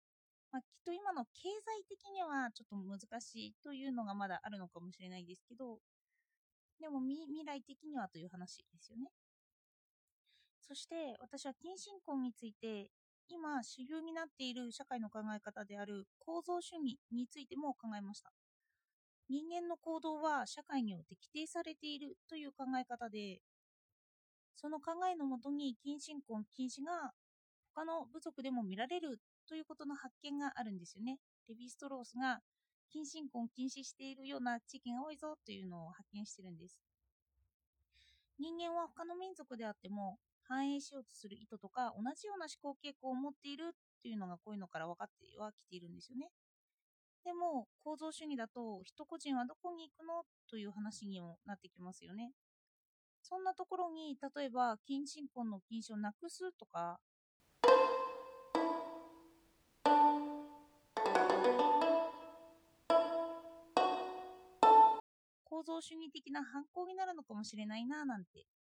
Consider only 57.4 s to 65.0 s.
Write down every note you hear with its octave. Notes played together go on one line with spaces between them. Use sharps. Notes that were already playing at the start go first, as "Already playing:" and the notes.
B4
C5
E4
D4
A3
G3
F#3
G3
B3
D4
E4
E4
F#4
A4